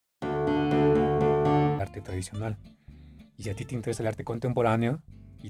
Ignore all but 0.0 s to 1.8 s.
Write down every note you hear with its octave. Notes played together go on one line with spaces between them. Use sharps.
D2
D3
D2
D2
D2
D3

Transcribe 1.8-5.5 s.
arte tradicional. Y si a ti te interesa el arte contemporáneo y